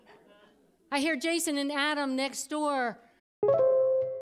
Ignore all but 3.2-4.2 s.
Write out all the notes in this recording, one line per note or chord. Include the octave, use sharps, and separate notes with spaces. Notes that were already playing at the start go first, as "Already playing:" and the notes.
G#4
C#5
E5
C5